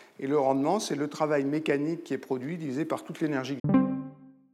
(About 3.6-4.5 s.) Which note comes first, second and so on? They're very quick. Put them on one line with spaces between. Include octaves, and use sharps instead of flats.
D3 G3 C4